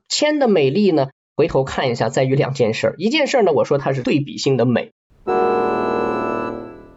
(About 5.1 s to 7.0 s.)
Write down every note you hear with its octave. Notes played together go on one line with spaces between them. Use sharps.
D#1 G#3 D4 E4 F#4 A#4 F#5 E6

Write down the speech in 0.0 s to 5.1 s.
铅的美丽呢，回头看一下，在于两件事。一件事儿呢，我说它是对比性的美，